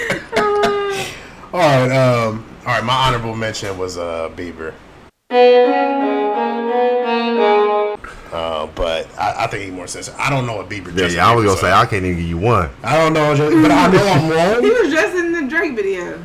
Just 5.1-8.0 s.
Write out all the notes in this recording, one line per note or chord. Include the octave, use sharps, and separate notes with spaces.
B3
C#4
G#3
A#3
B3
A#3
G#3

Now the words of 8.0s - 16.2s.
uh, but I, I think he more sense. I don't know what Bieber. Yeah, yeah. I was gonna say. I can't even give you one. I don't know, but I know I'm wrong. He was just in the Drake video.